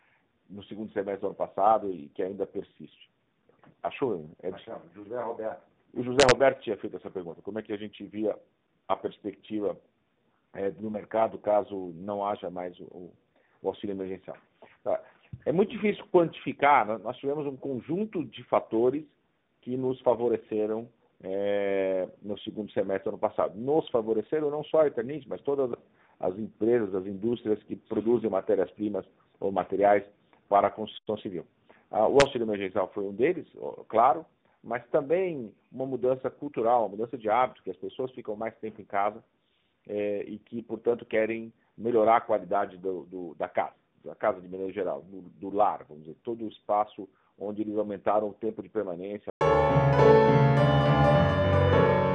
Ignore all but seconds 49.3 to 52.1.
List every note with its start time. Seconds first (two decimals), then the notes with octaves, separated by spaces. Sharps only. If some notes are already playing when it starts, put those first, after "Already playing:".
49.41 D2 A4 C#5
49.70 C#3
49.93 B4
49.99 A3 A4 C#5
50.28 C#3
50.57 D2 D5
50.81 D2 D5
51.04 D5
51.15 F#2
51.29 D5
51.44 F#1
51.52 B4 D5
51.73 F#2 A4 C#5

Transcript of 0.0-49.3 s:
no segundo semestre do ano passado e que ainda persiste. Achou, Edson? José Roberto. O José Roberto tinha feito essa pergunta. Como é que a gente via a perspectiva é, no mercado caso não haja mais o, o auxílio emergencial? Tá. É muito difícil quantificar. Né? Nós tivemos um conjunto de fatores que nos favoreceram é, no segundo semestre do ano passado. Nos favoreceram não só a Eternit, mas todas as empresas, as indústrias que produzem matérias-primas ou materiais para a construção civil. Ah, o auxílio emergencial foi um deles, claro, mas também uma mudança cultural, uma mudança de hábito, que as pessoas ficam mais tempo em casa é, e que, portanto, querem melhorar a qualidade do, do, da casa, da casa de maneira geral, do, do, lar, vamos dizer, todo o espaço onde eles aumentaram o tempo de permanência,